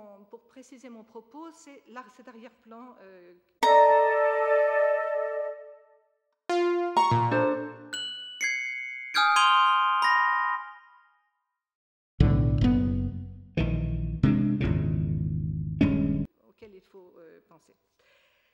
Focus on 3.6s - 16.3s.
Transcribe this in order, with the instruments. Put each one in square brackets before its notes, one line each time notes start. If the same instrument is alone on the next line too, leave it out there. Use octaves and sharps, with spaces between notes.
[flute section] A4 D5 D#5 [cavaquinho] A#5
[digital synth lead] F4
[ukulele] A#5 [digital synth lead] C#6
[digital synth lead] A#2
[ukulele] D4 A4 C5
[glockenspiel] F#6 F#7
G#6 C7 C#7
G#5 D#6 F6 G6 G#6 D7
C6 D#6 G#6 D#7 F7 G7
B5 A#6
[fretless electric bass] B1 A2 D3
F#1 B3
[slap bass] A#1 D#3 E3
C3 G#3 D4
G#1 E2 A#2 C#3
D#1 G2 G#3 C#4